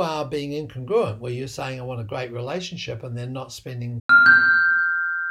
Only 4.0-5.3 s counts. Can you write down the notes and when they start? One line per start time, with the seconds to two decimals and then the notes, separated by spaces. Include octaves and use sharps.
4.09 F6
4.26 G6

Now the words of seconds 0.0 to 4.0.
are being incongruent, where you're saying, I want a great relationship, and then not spending